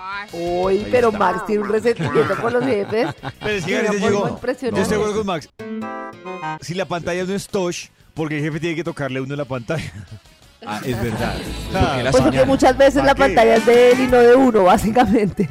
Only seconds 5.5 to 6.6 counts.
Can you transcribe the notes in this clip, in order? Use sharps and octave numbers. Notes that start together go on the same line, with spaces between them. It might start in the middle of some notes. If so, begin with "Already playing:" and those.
A3 A#3
C4 E4 G4
F3
F#3 C6 D#6
D#3